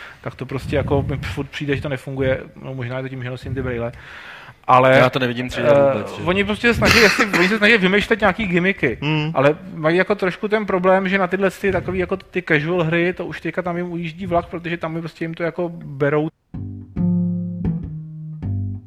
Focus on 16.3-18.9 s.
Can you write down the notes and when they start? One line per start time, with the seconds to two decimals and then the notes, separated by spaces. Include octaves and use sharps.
16.54 G1
16.96 G#2 F3
17.65 E3
17.83 D#3
18.42 G1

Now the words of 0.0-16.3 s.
tak to prostě jako mi furt přijde, že to nefunguje, no možná je to tím, že nosím ty braille, ale... Já to nevidím 3D vůbec. Uh, oni prostě se snaží, jestli, oni se snaží vymýšlet nějaký gimmicky, mm. ale mají jako trošku ten problém, že na tyhle ty takový jako ty casual hry, to už teďka tam jim ujíždí vlak, protože tam jim prostě jim to jako berou